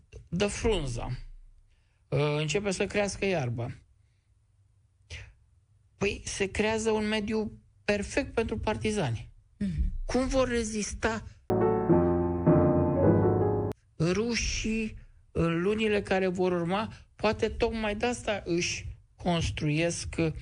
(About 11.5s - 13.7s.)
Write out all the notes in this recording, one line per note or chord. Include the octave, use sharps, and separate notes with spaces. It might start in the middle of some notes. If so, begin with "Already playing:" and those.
Already playing: A1 A2 F#3 F#4 A4
F#4 A4
F2 F3
F#1 F2 D3 F3
C#5
G#1 G#2 F3 G#4 B4
F#4 A4
G#4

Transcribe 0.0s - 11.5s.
de frunza. Uh, începe să crească iarba. Păi se creează un mediu perfect pentru partizani. Mm-hmm. Cum vor rezista